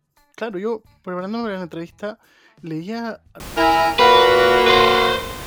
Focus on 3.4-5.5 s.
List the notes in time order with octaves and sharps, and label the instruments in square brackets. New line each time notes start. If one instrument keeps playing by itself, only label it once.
[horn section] E4 A#4 G#5
[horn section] A#2 A#3 F#4 [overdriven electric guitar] B4
[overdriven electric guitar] B4 C5